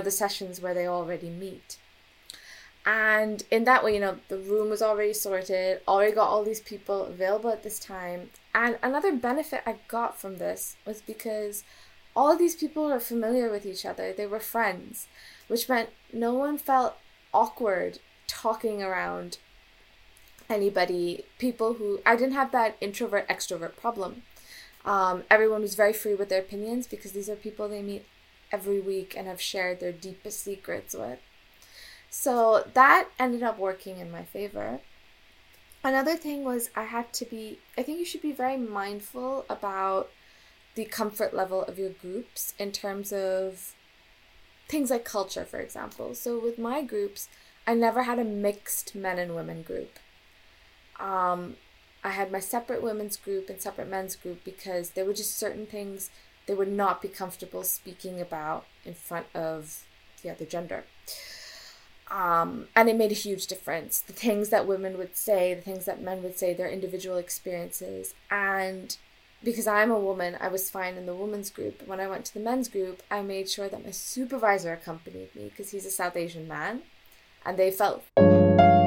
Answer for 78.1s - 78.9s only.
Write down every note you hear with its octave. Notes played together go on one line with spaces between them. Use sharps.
G2 F3 G#3 C#5
F5